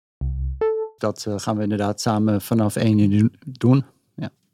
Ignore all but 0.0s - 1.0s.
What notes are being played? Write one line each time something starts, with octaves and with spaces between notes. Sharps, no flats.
C2
A4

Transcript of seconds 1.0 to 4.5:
dat gaan we inderdaad samen vanaf 1 juni doen. Ja.